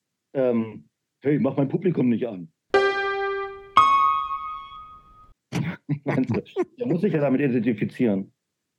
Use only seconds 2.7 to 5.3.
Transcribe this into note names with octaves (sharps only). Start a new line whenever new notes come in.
G4
C#6 D#6